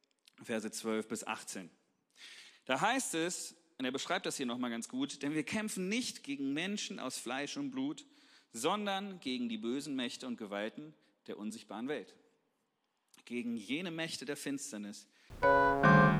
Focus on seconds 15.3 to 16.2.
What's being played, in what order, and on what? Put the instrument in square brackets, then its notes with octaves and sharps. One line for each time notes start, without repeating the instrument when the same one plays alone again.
[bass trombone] C#3 [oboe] B4 [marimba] C#5
[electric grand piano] D2 D6 [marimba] D#3 G3 [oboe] C5